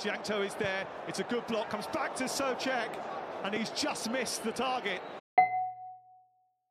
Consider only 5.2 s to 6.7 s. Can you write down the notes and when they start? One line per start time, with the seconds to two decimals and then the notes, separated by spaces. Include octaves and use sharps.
5.38 F#5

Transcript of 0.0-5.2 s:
Jankto is there. It's a good block. Comes back to Souček. And he's just missed the target.